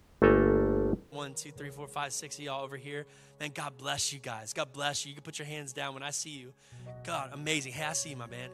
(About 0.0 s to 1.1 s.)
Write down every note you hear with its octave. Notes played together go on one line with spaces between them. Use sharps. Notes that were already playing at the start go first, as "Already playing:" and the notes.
G1 A3 A#3 A4 G#5 A#5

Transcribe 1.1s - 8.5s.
One, two, three, four, five, six of y'all over here. Man, God bless you guys. God bless you. You can put your hands down when I see you. God, amazing. Hey, I see you, my man.